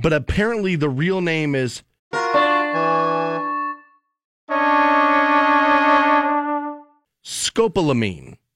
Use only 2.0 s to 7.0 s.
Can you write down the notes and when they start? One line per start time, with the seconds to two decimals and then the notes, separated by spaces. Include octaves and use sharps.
2.13 F4 F#4 A#4
2.34 D4 C#6 A6
2.74 E3 G#5
4.51 C#4 D4 C#5 D#5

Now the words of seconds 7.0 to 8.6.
scopolamine.